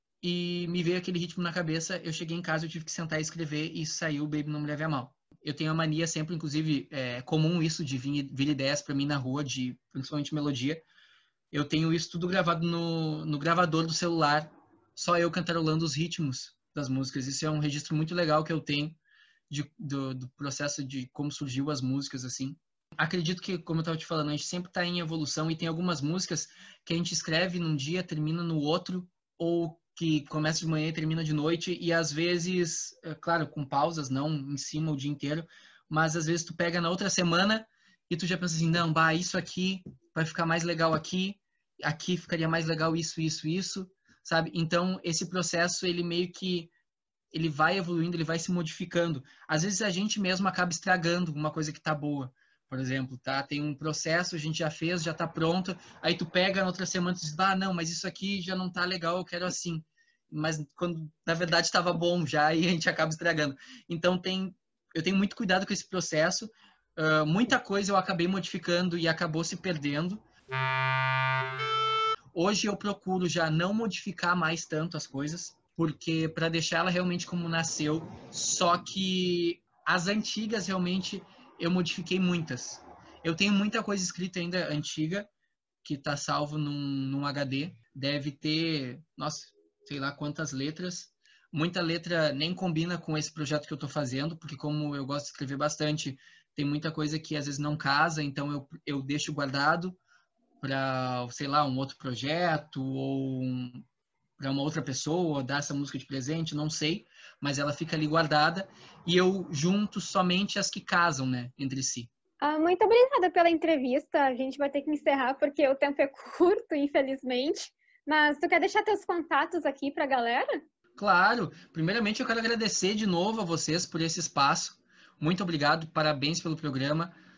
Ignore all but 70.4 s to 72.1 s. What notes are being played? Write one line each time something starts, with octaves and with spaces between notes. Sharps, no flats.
C3
A4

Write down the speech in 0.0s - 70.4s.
e me veio aquele ritmo na cabeça, eu cheguei em casa, eu tive que sentar e escrever, e saiu Baby Não Me Leve a Mal. Eu tenho a mania sempre, inclusive, é comum isso de vir, vir ideias para mim na rua, de principalmente melodia. Eu tenho isso tudo gravado no, no gravador do celular, só eu cantarolando os ritmos das músicas. Isso é um registro muito legal que eu tenho de, do, do, processo de como surgiu as músicas, assim. Acredito que, como eu estava te falando, a gente sempre está em evolução e tem algumas músicas que a gente escreve num dia, termina no outro, ou que começa de manhã e termina de noite, e às vezes, é, claro, com pausas, não em cima o dia inteiro, mas às vezes tu pega na outra semana e tu já pensa assim, não, bah, isso aqui vai ficar mais legal aqui, aqui ficaria mais legal isso, isso, isso, sabe? Então, esse processo, ele meio que ele vai evoluindo, ele vai se modificando. Às vezes a gente mesmo acaba estragando uma coisa que está boa. Por exemplo, tá? Tem um processo, a gente já fez, já está pronto, aí tu pega na outra semana e diz, ah, não, mas isso aqui já não está legal, eu quero assim. Mas quando na verdade estava bom já e a gente acaba estragando. Então tem eu tenho muito cuidado com esse processo. Uh, muita coisa eu acabei modificando e acabou se perdendo.